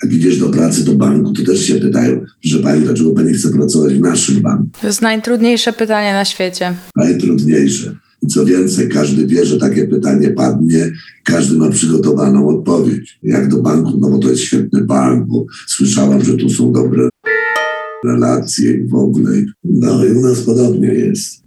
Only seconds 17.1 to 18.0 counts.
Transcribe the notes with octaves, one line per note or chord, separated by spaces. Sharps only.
A4 A#4 A6 B6
D#5